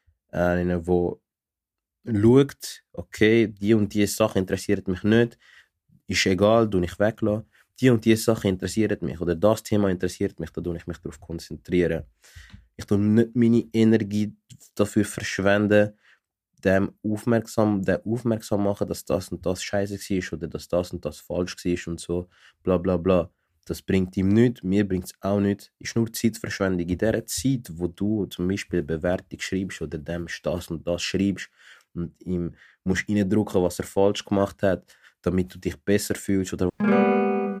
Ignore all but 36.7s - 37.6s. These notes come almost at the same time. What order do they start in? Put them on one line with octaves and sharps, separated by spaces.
G#3 A#3 G3 B3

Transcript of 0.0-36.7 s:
einer, der schaut, okay, die und die Sache interessiert mich nicht, ist egal, du nicht weglassen die und die Sache interessiert mich oder das Thema interessiert mich, da tue ich mich darauf konzentrieren. Ich tue nicht meine Energie dafür verschwenden, dem aufmerksam, der aufmerksam machen, dass das und das scheiße war oder dass das und das falsch war und so, bla bla bla. Das bringt ihm nichts, mir bringt es auch nichts. Ist nur Zeitverschwendung. In der Zeit, wo du zum Beispiel eine Bewertung schreibst oder dem das und das schreibst und ihm musst reindrücken, was er falsch gemacht hat, damit du dich besser fühlst oder